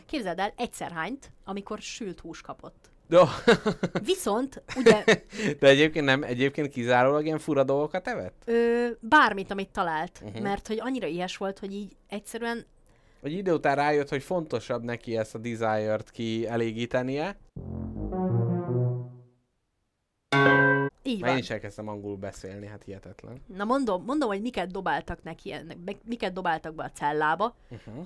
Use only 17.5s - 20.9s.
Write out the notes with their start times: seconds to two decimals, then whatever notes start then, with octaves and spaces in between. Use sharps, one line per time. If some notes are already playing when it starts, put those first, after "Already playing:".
17.56 F1
17.96 G#1
18.12 F#3
18.30 A#2
18.48 F3
18.68 B2
20.32 C#3
20.46 C5 B5